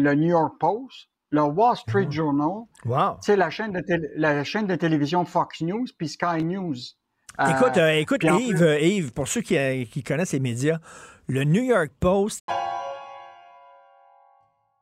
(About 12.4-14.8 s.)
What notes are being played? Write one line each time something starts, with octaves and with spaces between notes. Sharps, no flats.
C#5 F5 G5 G#5 B5